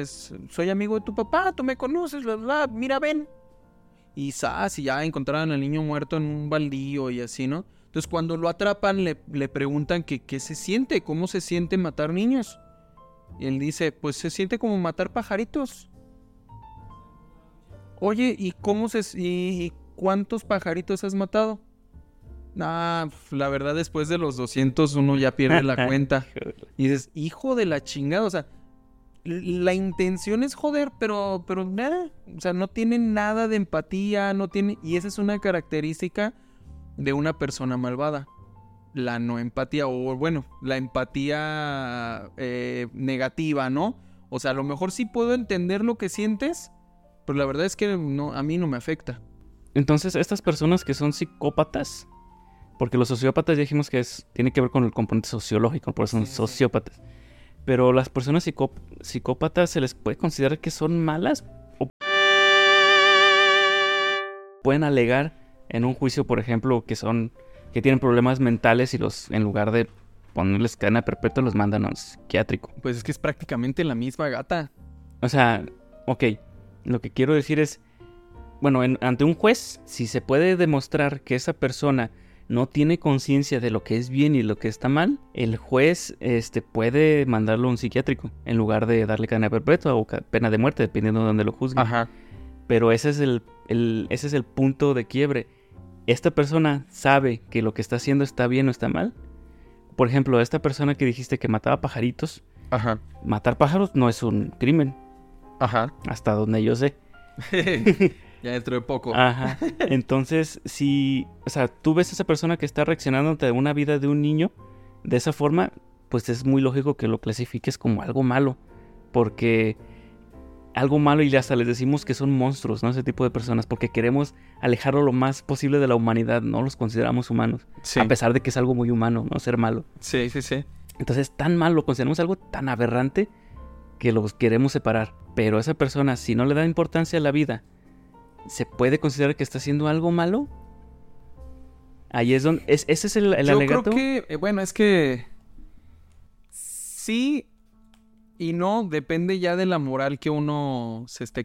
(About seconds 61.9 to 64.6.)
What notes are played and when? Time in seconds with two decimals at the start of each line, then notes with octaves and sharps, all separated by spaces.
62.06 G4 D5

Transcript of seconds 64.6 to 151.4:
pueden alegar en un juicio, por ejemplo, que son que tienen problemas mentales y los en lugar de ponerles cadena perpetua los mandan a un psiquiátrico. Pues es que es prácticamente la misma gata. O sea, ok, lo que quiero decir es, bueno, en- ante un juez, si se puede demostrar que esa persona no tiene conciencia de lo que es bien y lo que está mal, el juez este, puede mandarlo a un psiquiátrico en lugar de darle cadena perpetua o pena de muerte, dependiendo de dónde lo juzgue. Ajá. Pero ese es el, el- ese es el punto de quiebre. ¿Esta persona sabe que lo que está haciendo está bien o está mal? Por ejemplo, esta persona que dijiste que mataba pajaritos, Ajá. matar pájaros no es un crimen, Ajá. hasta donde yo sé. ya dentro de poco. Ajá. Entonces, si, o sea, tú ves a esa persona que está reaccionando ante una vida de un niño de esa forma, pues es muy lógico que lo clasifiques como algo malo, porque algo malo y hasta les decimos que son monstruos, ¿no? Ese tipo de personas, porque queremos alejarlo lo más posible de la humanidad, no los consideramos humanos, Sí. a pesar de que es algo muy humano, no ser malo. Sí, sí, sí. Entonces, tan malo, lo consideramos algo tan aberrante que los queremos separar. Pero esa persona, si no le da importancia a la vida, ¿se puede considerar que está haciendo algo malo? Ahí es donde. es- ese es el, el Yo alegato. creo que, eh, bueno, es que sí y no depende ya de la moral que uno se esté